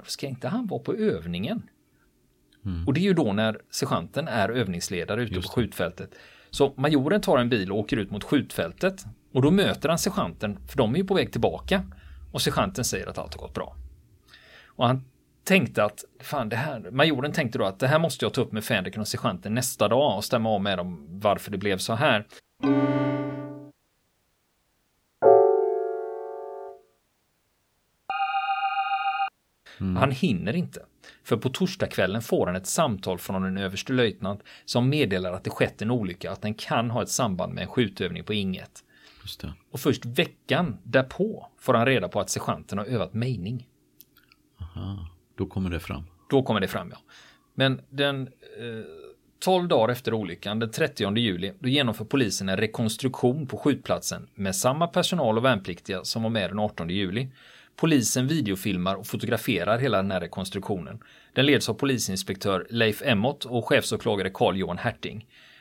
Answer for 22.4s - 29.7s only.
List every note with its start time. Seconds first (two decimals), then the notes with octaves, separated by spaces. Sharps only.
22.63 C3 C#4 D4 G#4
25.22 F#4 G4 A4 C#5 F5
28.10 G5 D#6 F6